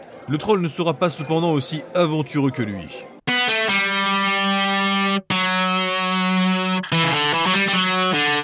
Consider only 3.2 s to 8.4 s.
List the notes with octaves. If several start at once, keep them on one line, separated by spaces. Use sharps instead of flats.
B3
A3
G3
F#3
E3
C#3
D3
E3
F#3
G3
G3
F#3
D3